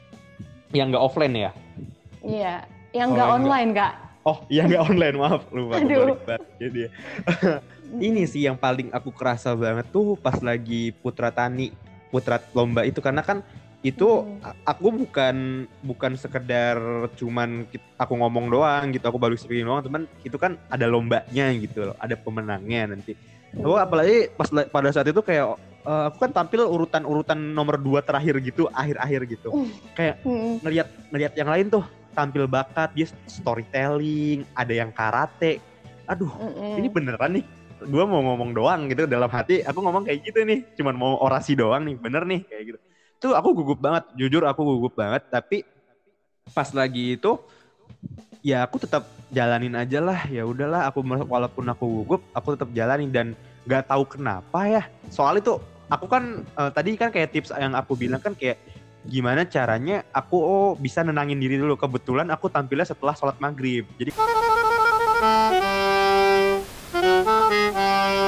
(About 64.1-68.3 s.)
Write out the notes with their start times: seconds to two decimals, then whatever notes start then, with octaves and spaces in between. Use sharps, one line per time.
64.19 A4
64.27 A#4
64.34 A4
64.41 A#4
64.49 A4
64.56 A#4
64.63 A4
64.70 A#4
64.78 A4
64.85 A#4
64.92 A4
64.99 A#4
65.07 A4
65.14 A#4
65.21 A3 A4
65.50 F#4
65.60 G3 G4
66.94 F4
67.02 F#3 F#4
67.26 A3 A4
67.40 A4
67.49 G#3 G#4
67.73 G3 G4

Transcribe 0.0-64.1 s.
Yang nggak offline ya? Iya, yang nggak yang online kak. Oh, yang nggak online maaf lupa. Aduh. jadi. ini sih yang paling aku kerasa banget tuh pas lagi Putra Tani, Putra Lomba itu karena kan itu Hmm. aku bukan bukan sekedar cuman aku ngomong doang gitu aku baru speaking doang teman itu kan ada lombanya gitu loh ada pemenangnya nanti Oh, apalagi pas pada saat itu kayak eh, aku kan tampil urutan-urutan nomor dua terakhir gitu akhir-akhir gitu Mm-mm. ngelihat ngelihat yang lain tuh tampil bakat dia storytelling ada yang karate. Aduh Mm-mm. ini beneran nih. Gue mau ngomong doang gitu dalam hati aku ngomong kayak gitu nih. Cuman mau orasi doang nih bener nih kayak gitu. Tuh aku gugup banget jujur aku gugup banget. Tapi pas lagi itu ya aku tetap jalanin aja lah. Ya udahlah aku walaupun aku gugup aku tetap jalanin. Dan nggak tahu kenapa ya. Soal itu aku kan eh, tadi kan kayak tips yang aku bilang kan kayak gimana caranya aku oh, bisa nenangin diri dulu kebetulan aku tampilnya setelah sholat maghrib jadi